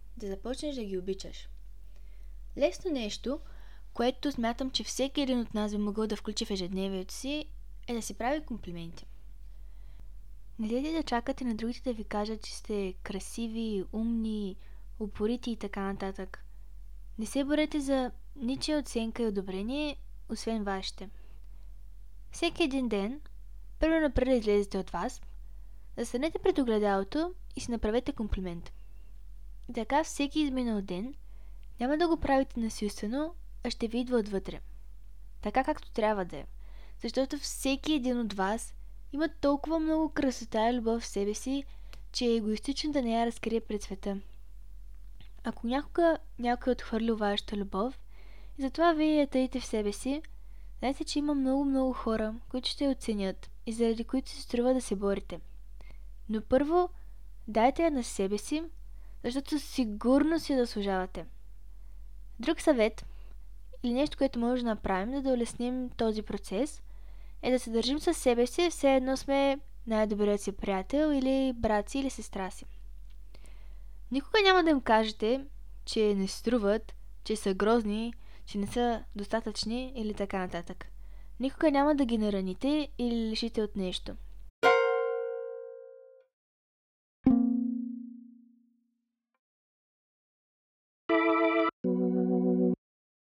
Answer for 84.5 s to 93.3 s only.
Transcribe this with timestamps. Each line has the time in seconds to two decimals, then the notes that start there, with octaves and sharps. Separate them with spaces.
84.63 A#4 C5 F#5
87.26 A#3 C4
91.09 E4 A4 E5 B5 D6
91.84 F#3 B3